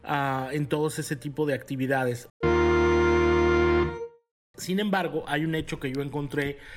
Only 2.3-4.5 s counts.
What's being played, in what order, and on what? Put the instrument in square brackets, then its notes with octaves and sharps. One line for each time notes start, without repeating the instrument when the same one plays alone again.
[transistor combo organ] D#2 F4 [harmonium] A#4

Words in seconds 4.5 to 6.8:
Sin embargo, hay un hecho que yo encontré